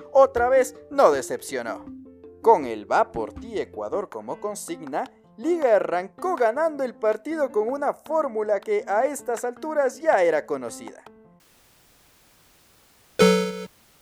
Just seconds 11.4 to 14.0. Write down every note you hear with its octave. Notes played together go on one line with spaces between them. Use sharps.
F#3 A4 B4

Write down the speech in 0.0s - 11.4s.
otra vez no decepcionó. Con el Va por ti Ecuador como consigna, Liga arrancó ganando el partido con una fórmula que a estas alturas ya era conocida.